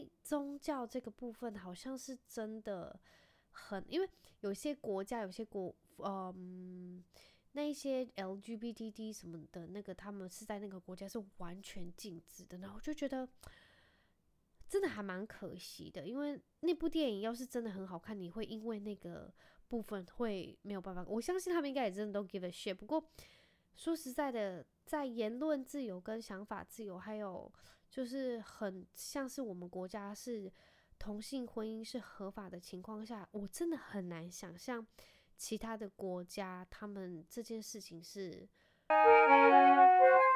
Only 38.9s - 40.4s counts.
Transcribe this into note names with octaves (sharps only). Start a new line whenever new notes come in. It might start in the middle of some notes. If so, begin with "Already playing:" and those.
Already playing: D#4 G#5
A#4
C#4
F#4
F#4
C5
G#5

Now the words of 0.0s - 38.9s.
宗教这个部分，好像是真的很，因为有些国家，有些国，嗯，那一些 LGBT 什么的那个，他们是在那个国家是完全禁止的，然后就觉得。真的还蛮可惜的，因为那部电影要是真的很好看，你会因为那个部分会没有办法。我相信他们应该也真的都 give a shit。不过说实在的，在言论自由跟想法自由，还有就是很像是我们国家是同性婚姻是合法的情况下，我真的很难想象其他的国家他们这件事情是